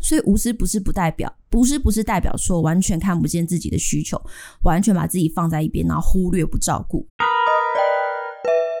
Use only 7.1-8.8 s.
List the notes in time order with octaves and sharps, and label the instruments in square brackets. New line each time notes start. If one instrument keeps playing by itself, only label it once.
[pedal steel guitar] A#4 B4 [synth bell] D#6
[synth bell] D#5 D#6
D5 D#5 G5
B4 E5